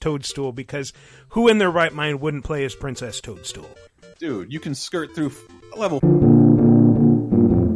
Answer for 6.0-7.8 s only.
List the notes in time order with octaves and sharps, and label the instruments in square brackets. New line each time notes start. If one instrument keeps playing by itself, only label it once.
[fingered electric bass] D3 F3
A#2 D3
A#2 D3
A#2 D3
G2 A#2
F2 A2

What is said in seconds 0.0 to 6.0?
Toadstool because who in their right mind wouldn't play as Princess Toadstool? Dude, you can skirt through level